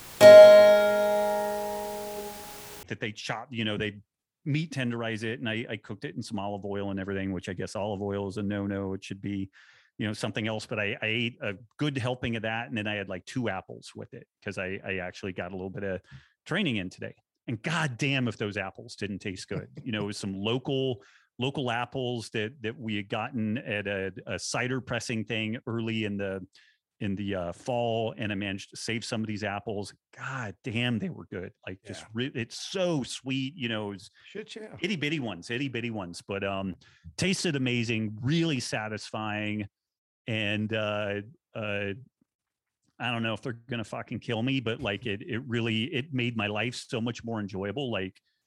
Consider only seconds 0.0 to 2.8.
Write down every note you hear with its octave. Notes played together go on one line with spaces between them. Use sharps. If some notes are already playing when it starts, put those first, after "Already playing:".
G#3 A#4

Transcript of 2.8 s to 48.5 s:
yeah. that they chop, you know, they meat tenderize it and I, I, cooked it in some olive oil and everything, which I guess olive oil is a no-no. It should be, you know, something else, but I, I ate a good helping of that. And then I had like two apples with it because I, I actually got a little bit of training in today. And God damn if those apples didn't taste good. You know, it was some local local apples that that we had gotten at a, a cider pressing thing early in the in the uh, fall and I managed to save some of these apples. God damn, they were good. Like just yeah. re- it's so sweet, you know, it's Shit, yeah. itty bitty ones, itty bitty ones, but um tasted amazing, really satisfying. And uh uh I don't know if they're gonna fucking kill me, but like it it really it made my life so much more enjoyable, like